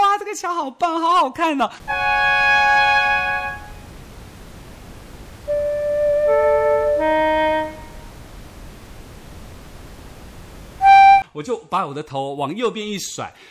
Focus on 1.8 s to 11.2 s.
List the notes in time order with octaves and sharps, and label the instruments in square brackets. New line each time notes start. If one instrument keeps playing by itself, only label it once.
[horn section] C#5 F#5 G#5
[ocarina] D5
[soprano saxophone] A4
D#4
[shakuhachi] G5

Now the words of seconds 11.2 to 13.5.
我就把我的头往右边一甩，